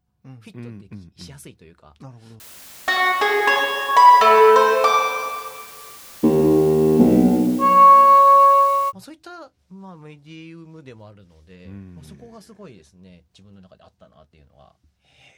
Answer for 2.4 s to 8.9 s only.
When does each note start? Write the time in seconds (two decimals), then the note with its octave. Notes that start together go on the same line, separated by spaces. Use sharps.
2.88 F#4
3.21 G#4
3.47 C#5
3.97 B5
4.21 A3
4.56 C5
4.84 D6
6.23 D#2
6.99 B1
7.61 C#5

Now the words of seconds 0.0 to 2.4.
ううん。フィットってうんうんうんしやすいというか。なるほど。